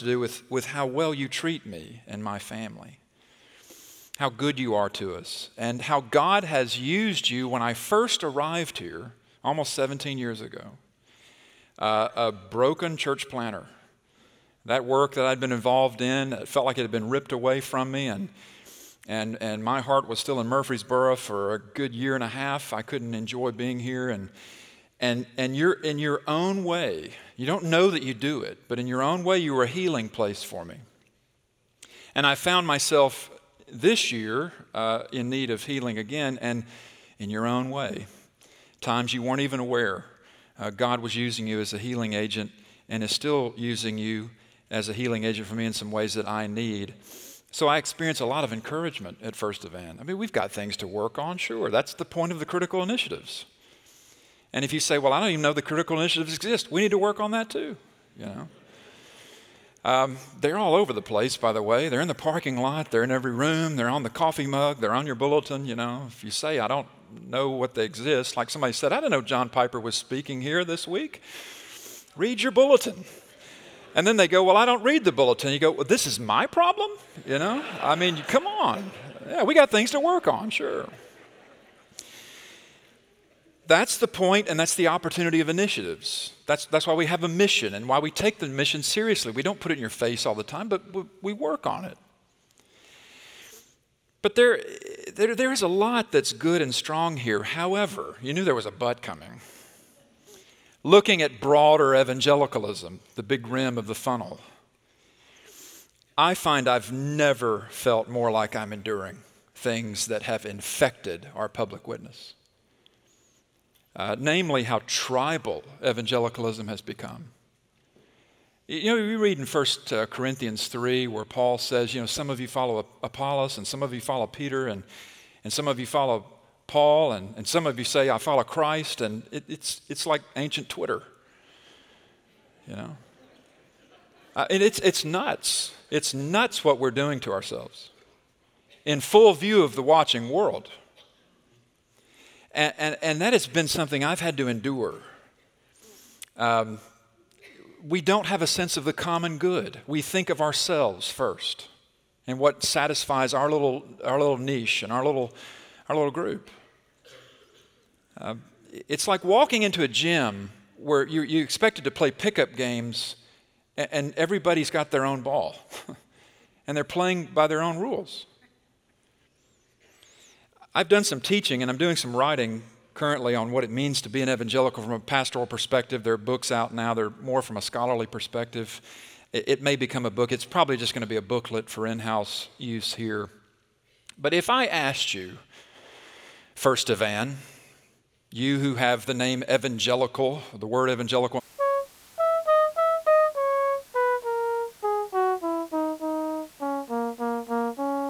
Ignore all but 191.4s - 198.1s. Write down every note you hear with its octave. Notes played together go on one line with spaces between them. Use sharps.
C#5
E5
D#5
E5
D#5
C#5
B4
A#4
G#4
F#4
E4
D#4
D#4
C#4
A#3
A#3
A#3
C#4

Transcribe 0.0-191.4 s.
do with, with how well you treat me and my family how good you are to us and how God has used you when I first arrived here almost 17 years ago. Uh, a broken church planter. That work that I'd been involved in, it felt like it had been ripped away from me, and, and, and my heart was still in Murfreesboro for a good year and a half. I couldn't enjoy being here, and, and, and you're in your own way, you don't know that you do it, but in your own way, you were a healing place for me. And I found myself this year uh, in need of healing again, and in your own way. Times you weren't even aware. Uh, God was using you as a healing agent and is still using you as a healing agent for me in some ways that I need. So I experience a lot of encouragement at First Evan. I mean, we've got things to work on, sure. That's the point of the critical initiatives. And if you say, well, I don't even know the critical initiatives exist, we need to work on that too, you know. Um, they're all over the place, by the way. They're in the parking lot, they're in every room, they're on the coffee mug, they're on your bulletin, you know. If you say, I don't know what they exist, like somebody said, I didn't know John Piper was speaking here this week. Read your bulletin. And then they go, Well, I don't read the bulletin. You go, Well, this is my problem? You know? I mean, come on. Yeah, we got things to work on, sure. That's the point, and that's the opportunity of initiatives. That's, that's why we have a mission and why we take the mission seriously. We don't put it in your face all the time, but we, we work on it. But there, there, there is a lot that's good and strong here. However, you knew there was a but coming. Looking at broader evangelicalism, the big rim of the funnel, I find I've never felt more like I'm enduring things that have infected our public witness uh, namely how tribal evangelicalism has become. You know, we read in 1 uh, Corinthians 3 where Paul says, you know, some of you follow Apollos and some of you follow Peter and, and some of you follow Paul and, and some of you say, I follow Christ. And it, it's, it's like ancient Twitter, you know. Uh, and it's, it's nuts. It's nuts what we're doing to ourselves in full view of the watching world. And, and, and that has been something I've had to endure. Um, we don't have a sense of the common good. We think of ourselves first and what satisfies our little, our little niche and our little, our little group. Uh, it's like walking into a gym where you, you expected to play pickup games and, and everybody's got their own ball and they're playing by their own rules. I've done some teaching and I'm doing some writing currently on what it means to be an evangelical from a pastoral perspective. There are books out now, they're more from a scholarly perspective. It, it may become a book. It's probably just going to be a booklet for in house use here. But if I asked you, First of Evan, you who have the name evangelical, the word evangelical